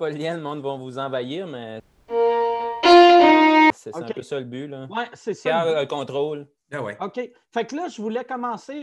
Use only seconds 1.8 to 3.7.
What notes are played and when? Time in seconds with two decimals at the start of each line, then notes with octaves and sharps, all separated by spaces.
2.10 A#3
2.84 F4
3.21 D#4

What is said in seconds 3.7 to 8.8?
c'est un peu ça le but. Oui, c'est ça. Le but. a le contrôle. Ah ouais. OK. Fait que là, je voulais commencer.